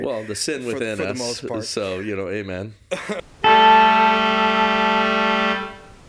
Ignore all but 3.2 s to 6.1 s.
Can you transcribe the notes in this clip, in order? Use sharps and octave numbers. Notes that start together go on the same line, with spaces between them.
G3 A3 A4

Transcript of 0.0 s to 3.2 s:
Well, the sin within for, for us. The most part. So you know, amen.